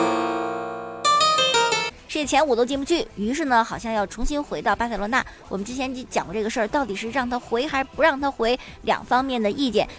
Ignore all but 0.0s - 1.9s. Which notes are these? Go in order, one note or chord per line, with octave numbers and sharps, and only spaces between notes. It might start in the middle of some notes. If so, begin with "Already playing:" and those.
Already playing: A2 F3 A#3
D5
D#5
C5
A#4
A4